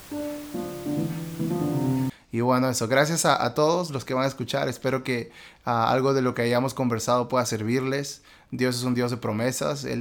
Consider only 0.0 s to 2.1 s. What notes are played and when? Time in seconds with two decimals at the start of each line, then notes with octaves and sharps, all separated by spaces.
0.11 D4
0.54 F3
0.86 D3
0.97 E3
1.39 E3
1.50 F3
1.61 D3
1.72 C3
1.83 C3